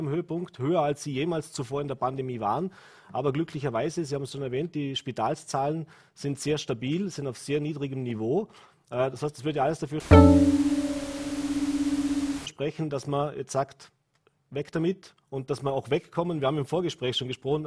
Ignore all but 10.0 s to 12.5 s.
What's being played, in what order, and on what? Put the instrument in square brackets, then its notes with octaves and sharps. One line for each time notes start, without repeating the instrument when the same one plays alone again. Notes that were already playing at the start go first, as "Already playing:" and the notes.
[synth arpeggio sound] F2 A4 [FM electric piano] C#4 D4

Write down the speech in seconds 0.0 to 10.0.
am Höhepunkt, höher als sie jemals zuvor in der Pandemie waren. Aber glücklicherweise, Sie haben es schon erwähnt, die Spitalszahlen sind sehr stabil, sind auf sehr niedrigem Niveau. Äh, das heißt, es würde alles dafür